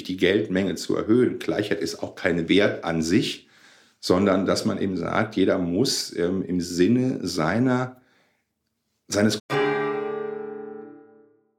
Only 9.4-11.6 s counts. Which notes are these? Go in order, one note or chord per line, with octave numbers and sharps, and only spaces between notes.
A2 D3 A#3 C4 G4 G#4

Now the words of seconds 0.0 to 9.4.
die Geldmenge zu erhöhen. Gleichheit ist auch kein Wert an sich, sondern dass man eben sagt, jeder muss ähm, im Sinne seiner seines